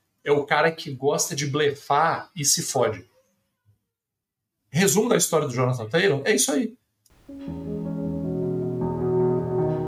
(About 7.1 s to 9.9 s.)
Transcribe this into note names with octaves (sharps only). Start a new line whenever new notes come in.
C#4
E2
G#3
C#4
E2
B2
B2
B2
E2
B2
B2
B2
D#3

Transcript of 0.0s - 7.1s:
É o cara que gosta de blefar e se fode resumo da história do Jonathan Taylor é isso aí.